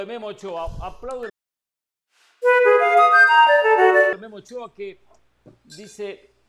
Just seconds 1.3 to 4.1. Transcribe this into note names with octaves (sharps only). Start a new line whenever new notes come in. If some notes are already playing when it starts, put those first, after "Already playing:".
B4
G#4
F5
D#6
G6
A#5
D5
A4
F#4
D5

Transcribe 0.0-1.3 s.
a Memo Ochoa, aplaudo